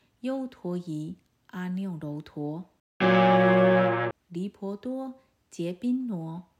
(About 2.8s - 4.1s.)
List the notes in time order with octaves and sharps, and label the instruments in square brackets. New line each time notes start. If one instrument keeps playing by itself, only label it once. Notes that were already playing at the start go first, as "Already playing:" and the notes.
[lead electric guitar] A#2 [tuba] F#3 [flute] C#5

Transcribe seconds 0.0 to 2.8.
优陀夷，阿耨罗陀，